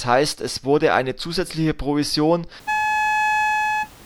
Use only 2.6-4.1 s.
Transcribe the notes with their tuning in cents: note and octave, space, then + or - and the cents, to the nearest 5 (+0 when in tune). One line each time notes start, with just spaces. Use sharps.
G#5 +45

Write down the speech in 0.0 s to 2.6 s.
heißt, es wurde eine zusätzliche Provision